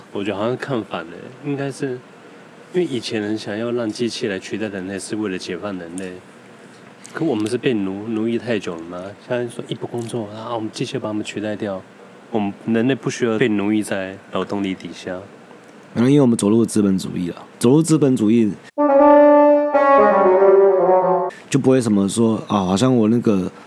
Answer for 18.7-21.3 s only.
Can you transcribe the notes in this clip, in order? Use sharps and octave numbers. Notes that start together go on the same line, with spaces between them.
D4
C#4
D4
C#4
G#3
G3
F#3
G3
F#3
F3
F#3
F3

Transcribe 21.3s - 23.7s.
就不会什么说啊，好像我那个